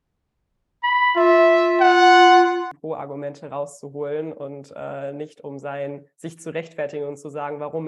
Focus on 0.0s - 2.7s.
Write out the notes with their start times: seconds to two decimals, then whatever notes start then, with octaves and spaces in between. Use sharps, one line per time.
0.83 B5
1.16 F4 E5
1.80 F#5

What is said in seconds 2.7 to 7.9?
Pro-Argumente rauszuholen und äh, nicht um sein, sich zu rechtfertigen und zu sagen, warum